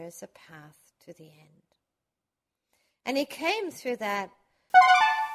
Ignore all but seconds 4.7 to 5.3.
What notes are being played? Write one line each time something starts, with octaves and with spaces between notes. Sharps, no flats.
F#5
C6
F#5
D6
A5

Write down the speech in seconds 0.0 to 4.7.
is a path to the end. And he came through that